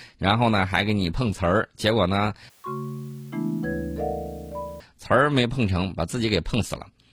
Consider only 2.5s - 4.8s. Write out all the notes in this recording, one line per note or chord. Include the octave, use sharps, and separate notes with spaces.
C#3 A3 F#4 C6 C#6
E3 G#3 A3 B3 D4 E4
D2 E4 B4 C#5 G#6
A4 A#4 D5 D#5 F5 F#5
D5 B5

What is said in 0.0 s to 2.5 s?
然后呢还给你碰瓷儿，结果呢